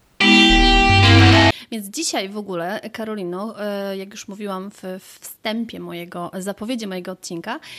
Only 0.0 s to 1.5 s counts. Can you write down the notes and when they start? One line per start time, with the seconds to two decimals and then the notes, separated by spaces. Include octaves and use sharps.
0.21 G#3 B3 E4 G4
0.50 D#1
0.89 G2
1.03 A#3 C4 E4
1.19 A2 E3 F#5 G6
1.33 D#5 E5 F#5 G#5 A5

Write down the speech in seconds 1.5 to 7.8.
Więc dzisiaj w ogóle, Karolino, e, jak już mówiłam w, wstępie mojego, zapowiedzi mojego odcinka,